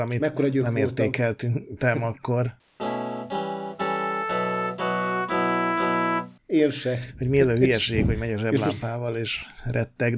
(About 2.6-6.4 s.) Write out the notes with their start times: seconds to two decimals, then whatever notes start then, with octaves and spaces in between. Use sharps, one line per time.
2.80 B2 A3 C#4 E4
3.30 E3 G3 C#4
3.79 E3 G3 C#4 A4
4.29 B2 F#3 B3 E4
4.78 B2 F#3 B3 E4 F#4
5.29 B2 F#3 B3 E4
5.78 B2 F#3 B3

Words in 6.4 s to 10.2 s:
Én se. Hogy mi ez a hülyeség, hogy megy a zseblámpával, és rettek,